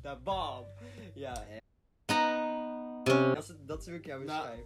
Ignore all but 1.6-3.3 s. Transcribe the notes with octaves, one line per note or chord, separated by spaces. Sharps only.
B3 D#4 A#5
C3 C#4